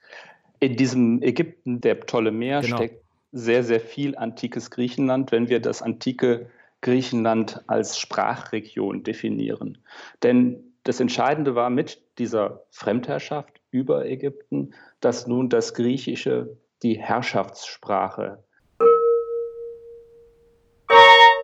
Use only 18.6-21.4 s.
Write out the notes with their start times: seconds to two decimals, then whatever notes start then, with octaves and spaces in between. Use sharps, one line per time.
18.80 A#4
20.90 A#4 C#5 E5 A#5 C#6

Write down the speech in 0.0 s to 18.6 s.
In diesem Ägypten der Ptolemäer genau. steckt sehr, sehr viel antikes Griechenland, wenn wir das antike Griechenland als Sprachregion definieren. Denn das Entscheidende war mit dieser Fremdherrschaft über Ägypten, dass nun das Griechische die Herrschaftssprache